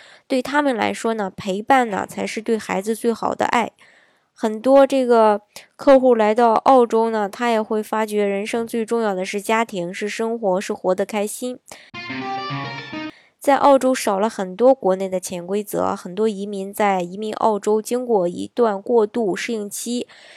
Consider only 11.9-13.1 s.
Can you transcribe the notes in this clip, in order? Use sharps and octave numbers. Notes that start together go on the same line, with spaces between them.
F4
C3
G4
D5
C#3
A#4
A5
D#4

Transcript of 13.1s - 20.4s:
在澳洲少了很多国内的潜规则，很多移民在移民澳洲经过一段过渡适应期，